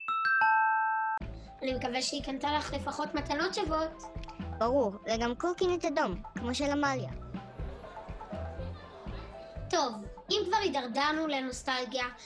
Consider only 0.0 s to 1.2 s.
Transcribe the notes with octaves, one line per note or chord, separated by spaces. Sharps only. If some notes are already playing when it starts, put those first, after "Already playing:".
Already playing: E7
E6
G6
A5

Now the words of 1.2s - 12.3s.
אני מקווה שהיא קנתה לך לפחות מתנות שוות. ברור, וגם קורקינט אדום, כמו של עמליה. טוב, אם כבר הידרדרנו לנוסטלגיה,